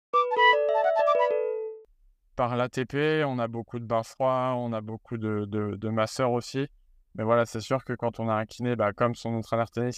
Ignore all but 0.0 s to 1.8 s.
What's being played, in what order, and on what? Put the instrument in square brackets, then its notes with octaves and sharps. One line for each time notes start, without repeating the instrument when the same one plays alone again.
[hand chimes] B4 [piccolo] D6
[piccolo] A5
[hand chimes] A4 [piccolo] B5
[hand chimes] D5
E5
[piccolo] A5
[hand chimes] E5 [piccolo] F#5
[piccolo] A5
[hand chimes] D5
[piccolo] D6
[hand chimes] B4 [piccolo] B5
[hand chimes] A4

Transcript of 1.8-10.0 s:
par l'ATP, on a beaucoup de bains froids, on a beaucoup de, de, masseurs aussi. Mais voilà, c'est sûr que quand on a un kiné, bah, comme son entraîneur tennis